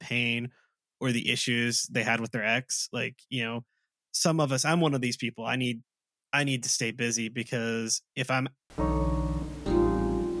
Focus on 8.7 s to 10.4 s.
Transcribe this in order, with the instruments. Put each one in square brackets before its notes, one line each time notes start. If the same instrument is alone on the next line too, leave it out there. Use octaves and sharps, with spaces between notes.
[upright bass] B1 E3 [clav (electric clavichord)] D3 D#4 C#5
[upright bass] A1 C4 [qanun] F3 G#3 D#4 [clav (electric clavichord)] G3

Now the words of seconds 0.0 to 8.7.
pain or the issues they had with their ex. Like, you know, some of us, I'm one of these people. I need, I need to stay busy because if I'm